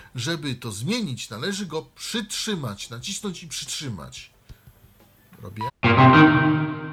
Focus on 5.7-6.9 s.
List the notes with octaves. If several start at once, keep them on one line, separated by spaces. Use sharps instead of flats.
A#2
C3
D#3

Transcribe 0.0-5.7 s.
Żeby to zmienić, należy go przytrzymać, nacisnąć i przytrzymać. Robię.